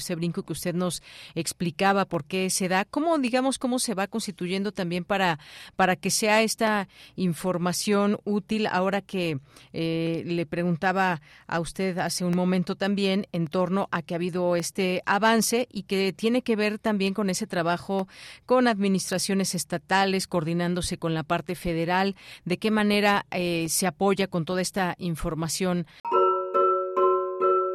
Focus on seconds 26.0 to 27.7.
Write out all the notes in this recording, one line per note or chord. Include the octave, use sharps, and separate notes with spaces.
A#5
F#4 A#4 C#5 B5
F#4 A#4 C#5
F#4 A#4 C#5 C6
F#4 A#4 C#5